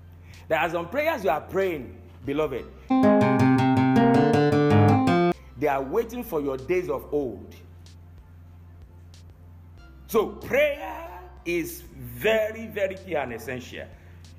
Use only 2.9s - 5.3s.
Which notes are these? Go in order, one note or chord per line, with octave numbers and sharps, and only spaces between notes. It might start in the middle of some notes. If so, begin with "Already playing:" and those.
Already playing: C4
G#3
C3
C3
C3
C3
A#3
D3
D3
D3
G#2
C4
F3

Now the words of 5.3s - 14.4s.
They are waiting for your days of old. So, prayer is very, very key and essential.